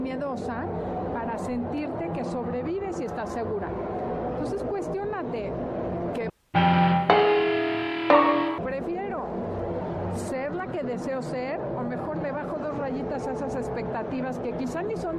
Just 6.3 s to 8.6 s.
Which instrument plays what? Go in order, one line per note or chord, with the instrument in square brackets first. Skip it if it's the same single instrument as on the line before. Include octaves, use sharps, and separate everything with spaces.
[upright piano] F2 G5 [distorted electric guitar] F3 G3
[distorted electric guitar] E4 F5 [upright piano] G#4 [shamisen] F#5
[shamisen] D4 [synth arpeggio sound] D5 A#5 C#6